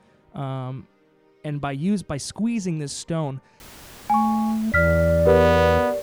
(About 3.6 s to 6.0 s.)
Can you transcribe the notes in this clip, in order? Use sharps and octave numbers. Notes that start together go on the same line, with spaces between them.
A3 G#5 C#6
E2 D5 F6 B6
B3 G4 A#4 B4